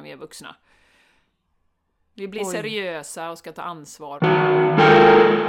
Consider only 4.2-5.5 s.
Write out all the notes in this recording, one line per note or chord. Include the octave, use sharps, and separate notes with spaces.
D#3 F#4
G#3 F4 A4 A#4 G5 G#5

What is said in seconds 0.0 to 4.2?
vi är vuxna. Vi blir Oj. seriösa och ska ta ansvar